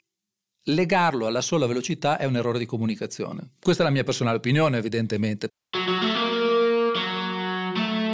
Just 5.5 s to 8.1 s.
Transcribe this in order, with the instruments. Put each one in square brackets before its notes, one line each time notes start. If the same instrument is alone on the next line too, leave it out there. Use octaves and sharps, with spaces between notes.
[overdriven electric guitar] F#3
F#3
A3
A#3
F#3
A3